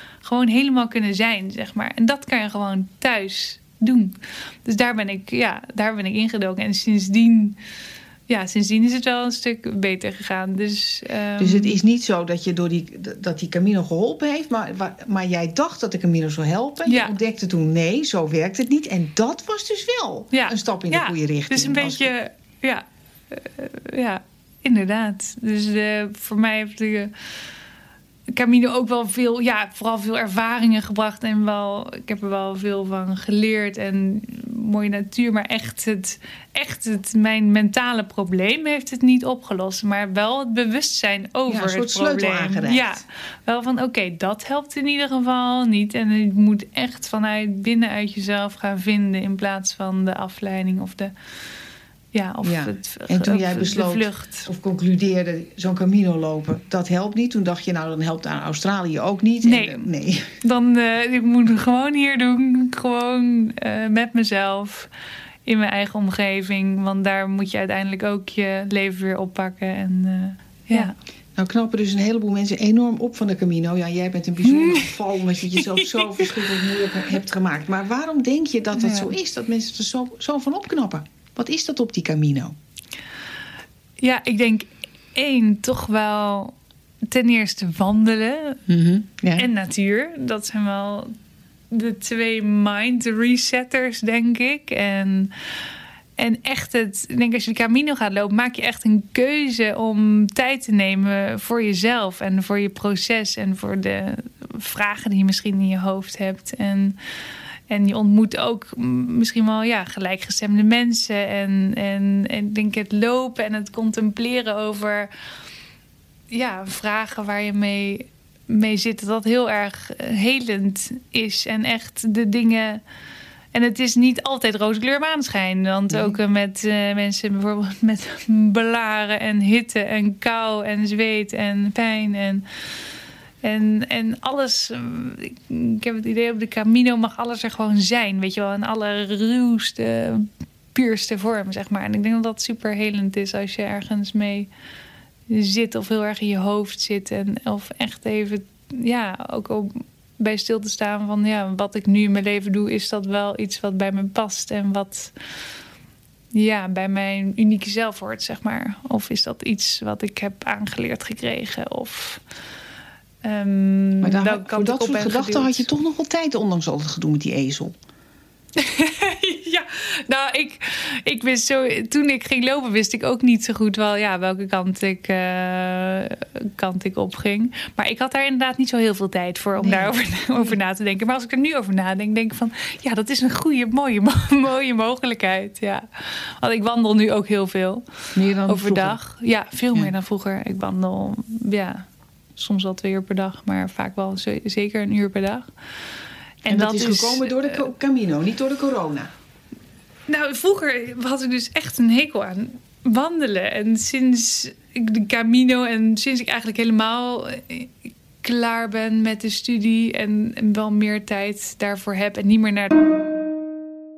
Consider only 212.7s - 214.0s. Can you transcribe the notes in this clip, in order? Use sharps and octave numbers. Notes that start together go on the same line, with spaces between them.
D#4